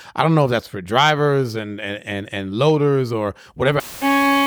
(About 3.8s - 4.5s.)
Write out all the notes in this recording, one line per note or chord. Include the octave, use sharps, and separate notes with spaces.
C#4